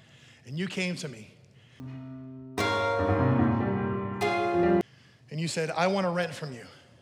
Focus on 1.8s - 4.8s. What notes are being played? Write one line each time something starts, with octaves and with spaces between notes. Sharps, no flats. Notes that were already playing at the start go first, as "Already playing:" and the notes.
Already playing: C3
G#2 A#4 C#5 F5
G2
G#2
C3
A#2
G#2
G3
F4 G#4 C#5 F5
F3
G3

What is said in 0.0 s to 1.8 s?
and you came to me